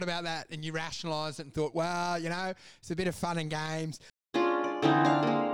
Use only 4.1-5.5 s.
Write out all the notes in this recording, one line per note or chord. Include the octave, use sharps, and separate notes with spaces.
G#3 C#4 D4 F4
D5
D3 E3 C4 D#4
D4 F5
G#3 A#3